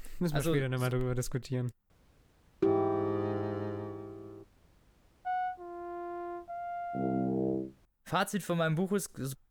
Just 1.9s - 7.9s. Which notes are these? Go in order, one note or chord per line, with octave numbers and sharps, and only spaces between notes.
G#2 E4 G4
F#5
F4
F5
C2